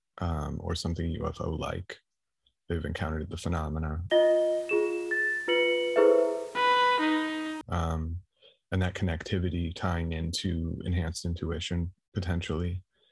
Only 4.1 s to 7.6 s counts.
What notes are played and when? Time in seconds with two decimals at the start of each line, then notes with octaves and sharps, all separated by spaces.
4.11 F4 D#5 A#6 G7
4.69 F4 G#4 E7
5.11 A6
5.48 F4 B4 C#7 F#7
5.96 E4 G#4 A4 B4 C5 E5
6.55 B4
7.00 D#4